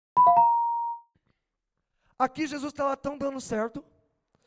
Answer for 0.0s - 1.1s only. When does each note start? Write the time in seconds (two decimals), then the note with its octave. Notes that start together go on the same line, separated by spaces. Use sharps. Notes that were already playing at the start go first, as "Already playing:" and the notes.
0.17 B5
0.27 F5
0.37 A#5